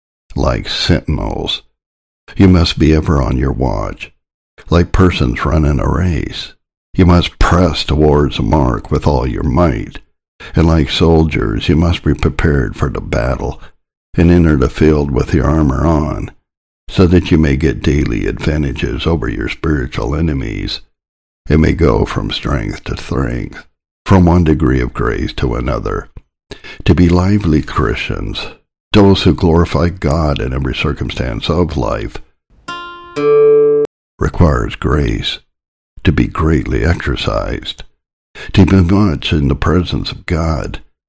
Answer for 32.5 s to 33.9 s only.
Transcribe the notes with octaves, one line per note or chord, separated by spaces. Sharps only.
F4
D3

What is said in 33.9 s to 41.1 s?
requires grace, to be greatly exercised, to be much in the presence of God,